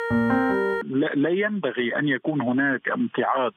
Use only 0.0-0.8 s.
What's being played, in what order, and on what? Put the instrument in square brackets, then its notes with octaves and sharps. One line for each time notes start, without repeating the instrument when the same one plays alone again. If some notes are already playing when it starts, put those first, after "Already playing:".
Already playing: [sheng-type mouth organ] A#4
[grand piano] A#2
C4
G3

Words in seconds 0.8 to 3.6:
لا ينبغي أن يكون هناك امتعاض